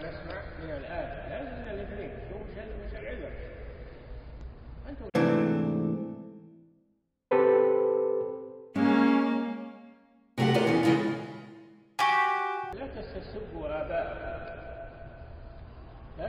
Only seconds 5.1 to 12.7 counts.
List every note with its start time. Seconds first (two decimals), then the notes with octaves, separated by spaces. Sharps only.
5.15 G#2 C3 E3 A3 C4 D4
7.31 C4 G4 A4 B4 C5
8.76 G#3 A#3 C#4
10.38 C3 F#3 A3 G4 F#5
10.54 F4 G4 A#4 C5 C#5
10.66 E2 E3 B3 C#4
10.83 C#3 E3 G#3 E4 F4
11.99 F#4 G4 G#5 C#6